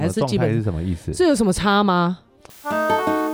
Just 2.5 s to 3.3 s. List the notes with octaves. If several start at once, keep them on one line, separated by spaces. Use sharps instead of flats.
D4
A3 D#4
A4
F#4
D#4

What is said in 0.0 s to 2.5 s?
还是基本是什么意思？这有什么差吗？